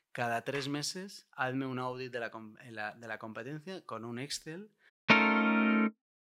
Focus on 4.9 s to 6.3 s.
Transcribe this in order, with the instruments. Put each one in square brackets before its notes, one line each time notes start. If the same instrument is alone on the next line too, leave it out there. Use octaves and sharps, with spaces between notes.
[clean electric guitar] A3 C#4 D#4 F4 A4 A#4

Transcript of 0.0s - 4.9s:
cada tres meses hazme un audit de la, de la competencia con un Excel